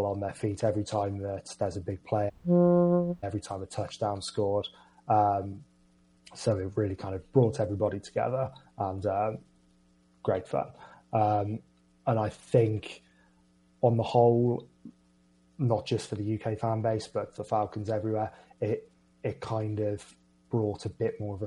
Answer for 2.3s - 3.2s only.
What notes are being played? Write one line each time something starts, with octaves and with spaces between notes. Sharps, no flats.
F3